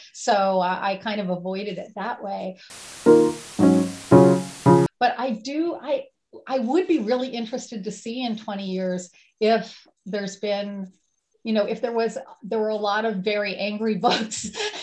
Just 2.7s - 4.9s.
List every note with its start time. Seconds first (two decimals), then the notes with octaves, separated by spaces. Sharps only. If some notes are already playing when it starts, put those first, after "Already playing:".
3.06 D#3 A#3 F4 A#4
3.59 G#2 F#3 C#4
4.11 C#3 F#3 C#4 F4
4.66 C#3 F3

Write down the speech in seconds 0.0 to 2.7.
So uh, I kind of avoided it that way.